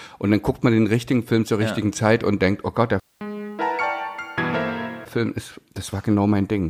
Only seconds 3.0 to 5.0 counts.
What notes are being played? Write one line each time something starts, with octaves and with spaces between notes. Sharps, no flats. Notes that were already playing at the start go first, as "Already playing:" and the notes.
G#3
E4 A#4 B4 F#5 A5 A#5
D5 G5 A5 C#6 F6 C#7
F6 C7
G2 B2 E3 G#6
A#3 E4 A4 A#4 C5 E5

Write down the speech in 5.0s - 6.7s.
Film ist, das war genau mein Ding.